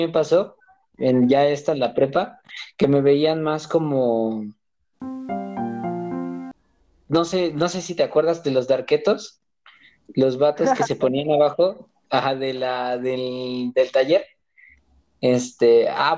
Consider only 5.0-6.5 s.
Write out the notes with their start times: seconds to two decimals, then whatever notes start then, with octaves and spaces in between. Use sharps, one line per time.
5.01 C4
5.29 G3 F5
5.57 A#2 G5
5.83 F3 F5
6.11 C4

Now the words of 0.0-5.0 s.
me pasó, en ya esta la prepa, que me veían más como,